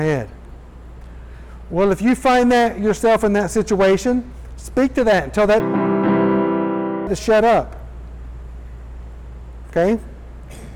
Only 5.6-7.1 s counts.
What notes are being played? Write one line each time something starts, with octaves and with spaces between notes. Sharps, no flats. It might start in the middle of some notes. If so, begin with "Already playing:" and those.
Already playing: C3 E3 G3
C3 E3 G3
C3 E3 G3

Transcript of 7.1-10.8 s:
to shut up. Okay?